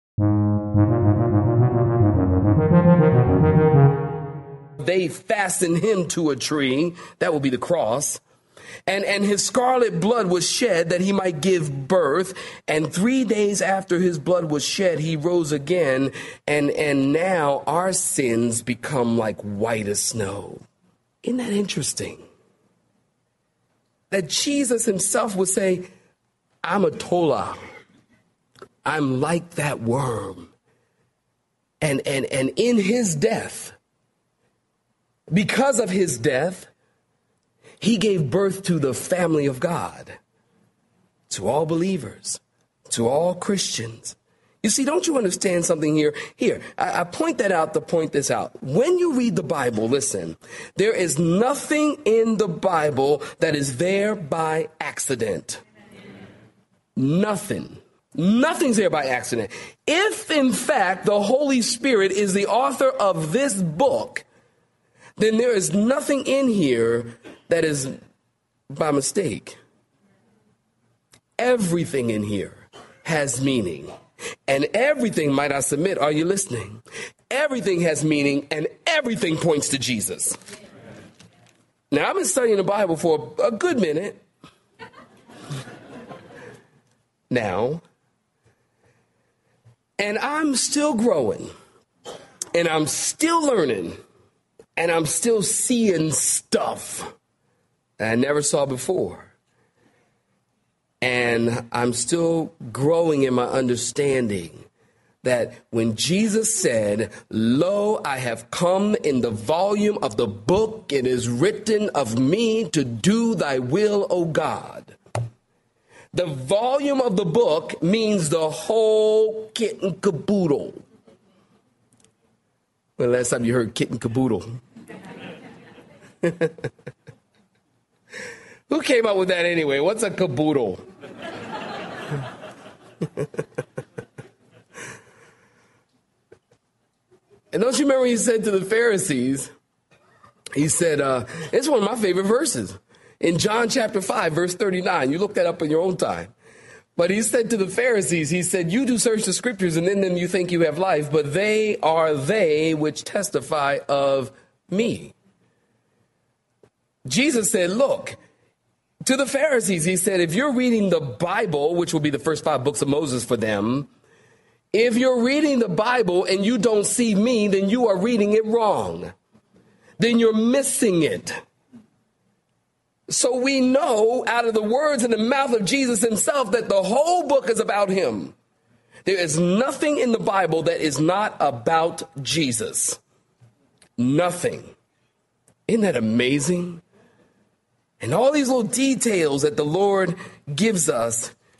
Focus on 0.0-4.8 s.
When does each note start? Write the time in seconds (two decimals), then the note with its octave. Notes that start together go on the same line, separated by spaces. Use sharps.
0.18 G#2
0.74 G#2
0.88 A#2
1.03 G#2
1.16 A#2
1.30 G#2
1.44 A#2
1.58 B2
1.72 A#2
1.86 A#2
2.00 G#2
2.14 F#2
2.28 F#2
2.42 G#2
2.57 D#3
2.71 F3
2.85 F3
2.99 D#3
3.13 B2
3.27 F#2
3.41 D#3
3.55 D#3
3.73 C#3